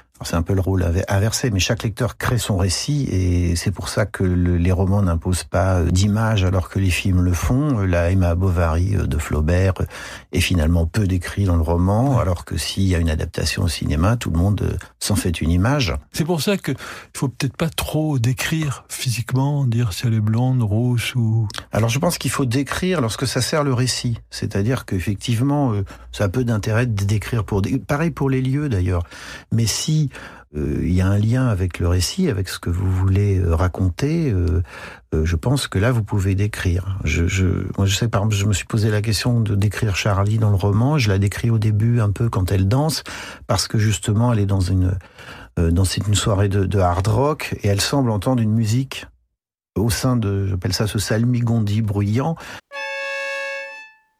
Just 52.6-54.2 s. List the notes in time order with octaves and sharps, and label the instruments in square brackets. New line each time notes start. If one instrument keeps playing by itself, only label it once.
[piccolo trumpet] C#5 [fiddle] A5